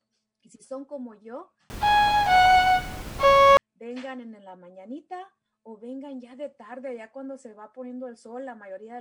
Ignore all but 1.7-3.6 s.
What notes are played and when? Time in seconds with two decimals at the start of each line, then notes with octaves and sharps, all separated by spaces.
1.83 G#5
2.29 F#5
3.21 C#5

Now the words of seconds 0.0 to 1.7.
Y si son como yo,